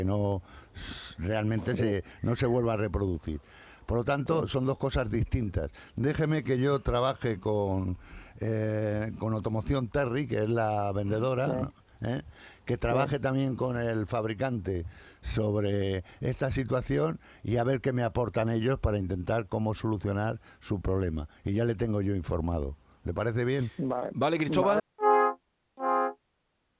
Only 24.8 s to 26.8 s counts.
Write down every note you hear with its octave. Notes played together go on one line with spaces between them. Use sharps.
C4 F4 G#4
C4 F4 G#4